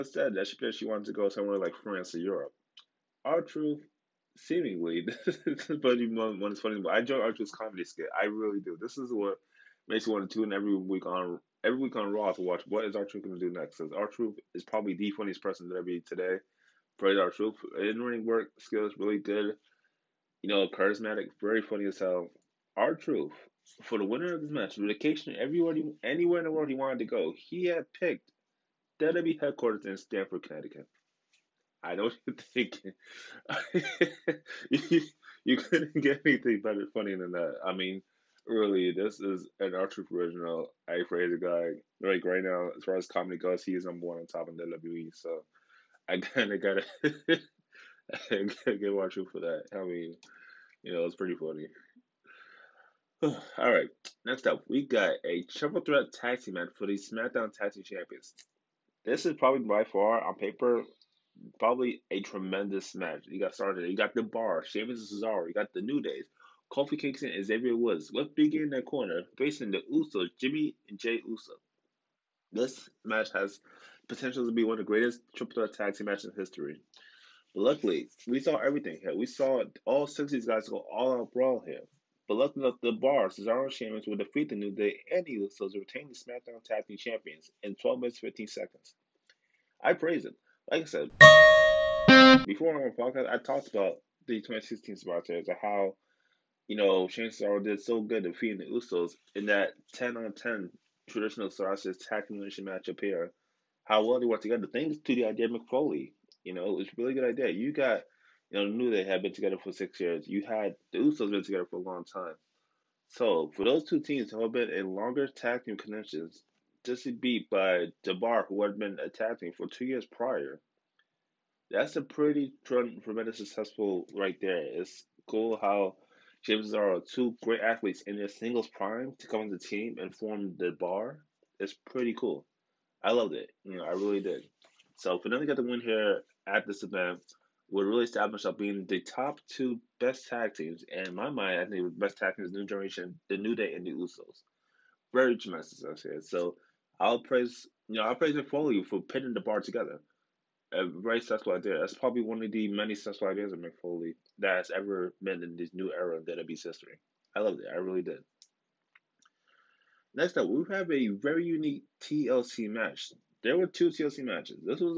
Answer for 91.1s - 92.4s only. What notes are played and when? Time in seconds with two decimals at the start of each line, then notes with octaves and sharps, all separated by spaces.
91.21 C#5 D#5 C#6 A#6
92.09 C4